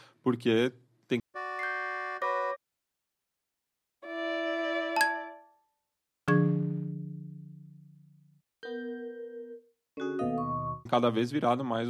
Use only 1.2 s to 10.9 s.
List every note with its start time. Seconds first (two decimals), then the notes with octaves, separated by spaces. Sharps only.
1.35 F#4 D5
1.59 G6 C7
2.22 F#4 B4 C#5 D6 A#6
4.07 E4 D5
4.96 A5 G#6
6.28 D3 F3 D4 G#4 C#6 G#6
8.63 B3 A#4 G6
9.97 D3 C#4 F#4 G#4
10.19 D#2 B2 A4 D#5 F5
10.38 C#6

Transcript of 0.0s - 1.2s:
porque tem